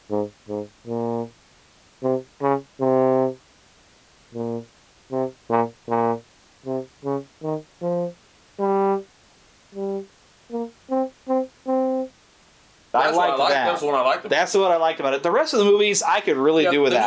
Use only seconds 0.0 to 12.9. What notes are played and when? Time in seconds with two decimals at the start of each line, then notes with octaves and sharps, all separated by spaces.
0.11 G#2
0.49 G#2
0.87 A#2
2.03 C3
2.42 C#3
2.80 C3
4.34 A#2
5.12 C3
5.50 A#2
5.89 A#2
6.66 C3
7.04 C#3
7.43 D#3
7.82 F3
8.59 G3
9.75 G3
10.52 A#3
10.90 C4
11.29 C4
11.67 C4